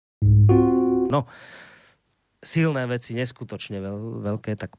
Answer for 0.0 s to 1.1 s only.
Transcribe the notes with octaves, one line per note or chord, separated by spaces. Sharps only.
C2 G#2
C4 F4 F#4